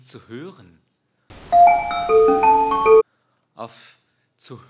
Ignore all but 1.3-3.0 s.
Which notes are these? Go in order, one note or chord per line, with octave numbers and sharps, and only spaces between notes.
F5
G#5
E6
A4
C#4
A5
C#6
A4